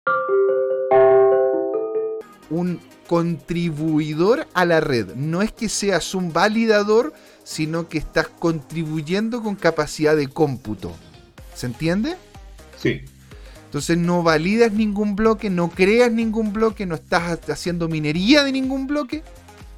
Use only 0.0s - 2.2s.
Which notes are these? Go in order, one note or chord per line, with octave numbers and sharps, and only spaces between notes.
C5 D6 F6
G4
C5
C5
G4 E5 G5
G4
C5
E4
A4
A4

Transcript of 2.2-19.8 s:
un contribuidor a la red. No es que seas un validador, sino que estás contribuyendo con capacidad de cómputo. ¿Se entiende? Sí. Entonces no validas ningún bloque, no creas ningún bloque, no estás haciendo minería de ningún bloque,